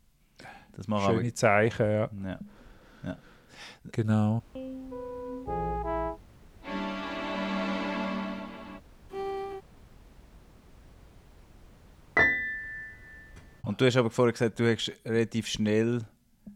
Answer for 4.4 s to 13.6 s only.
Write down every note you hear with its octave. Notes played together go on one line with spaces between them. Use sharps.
C4
B4
A#1 F2 E3 G#4
E4 G#4
G3 A#3 C#4 D4 E4
G4
A6 B6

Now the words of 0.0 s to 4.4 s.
schöne Zeichen, ja. aber, ja. Genau.